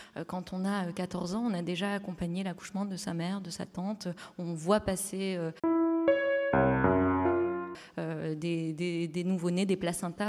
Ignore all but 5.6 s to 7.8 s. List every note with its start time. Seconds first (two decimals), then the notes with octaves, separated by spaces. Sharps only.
5.64 E4
6.08 C#5
6.53 C2
6.84 F#2
7.25 F4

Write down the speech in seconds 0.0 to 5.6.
Euh, quand on a 14 euh, ans, on a déjà accompagné l'accouchement de sa mère, de sa tante. On voit passer